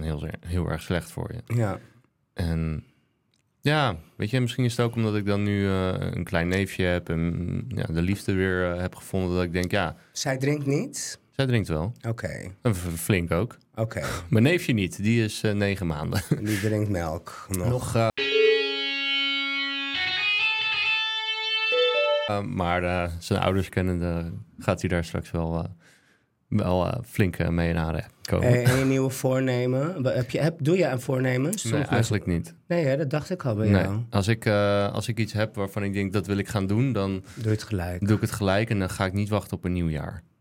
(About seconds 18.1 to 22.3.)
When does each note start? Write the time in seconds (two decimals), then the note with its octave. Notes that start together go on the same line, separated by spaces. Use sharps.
18.18 C#4 G#4
18.32 A4
18.45 G#4
19.95 F#4
20.08 F#4
20.18 G#4
20.40 A4
20.62 A4
20.73 G#4
20.84 A4
21.72 B4
21.94 D5